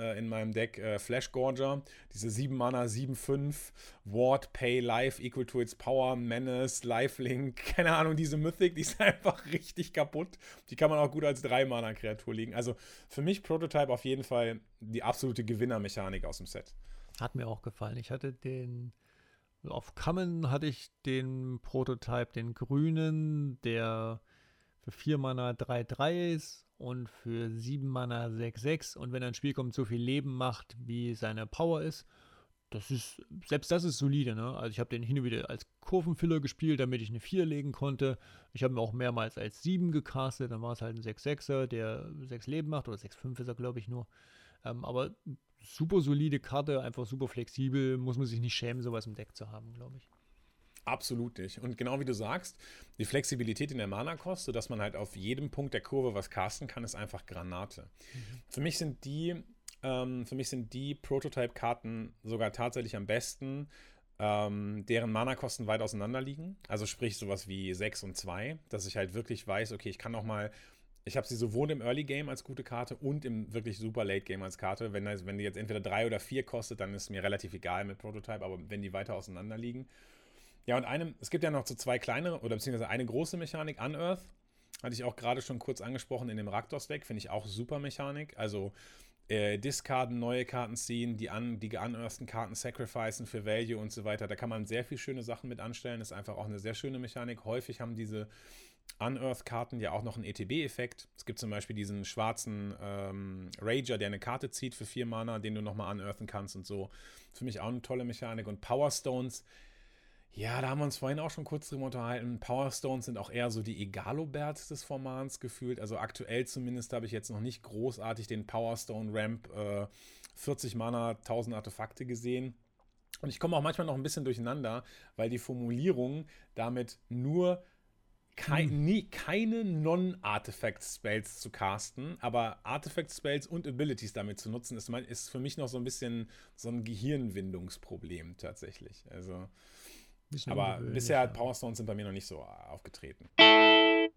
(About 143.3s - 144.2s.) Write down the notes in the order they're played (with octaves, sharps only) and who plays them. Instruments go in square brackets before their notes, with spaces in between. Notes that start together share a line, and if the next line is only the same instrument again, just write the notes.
[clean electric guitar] E4 A4